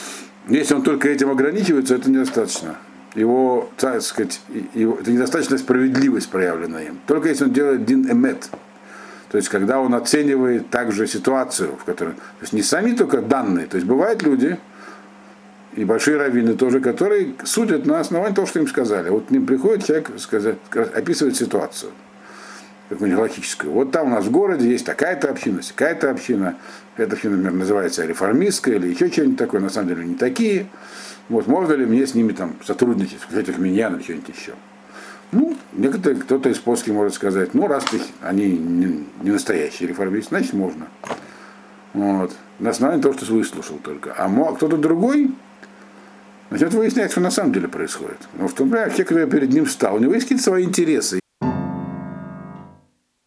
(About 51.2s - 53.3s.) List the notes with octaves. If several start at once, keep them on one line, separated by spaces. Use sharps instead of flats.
G1 F2 A5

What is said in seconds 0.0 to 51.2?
Если он только этим ограничивается, это недостаточно. Его, так сказать, его, это недостаточная справедливость проявлена им. Только если он делает дин эмет, то есть когда он оценивает также ситуацию, в которой, то есть не сами только данные, то есть бывают люди, и большие раввины тоже, которые судят на основании того, что им сказали. Вот к ним приходит человек, сказать, описывает ситуацую какую-нибудь логическую. Вот там у нас в городе есть такая-то община, такая-то община. Эта община, например, называется реформистская или еще что-нибудь такое, на самом деле не такие. Вот можно ли мне с ними там сотрудничать, сказать их меня или что-нибудь еще. Ну, некоторые, кто-то из польских может сказать, ну, раз ты, они не, не настоящие реформисты, значит, можно. Вот. На основании того, что выслушал только. А кто-то другой начнет выяснять, что на самом деле происходит. Но в том, например, человек, который перед ним встал, у него есть какие-то свои интересы,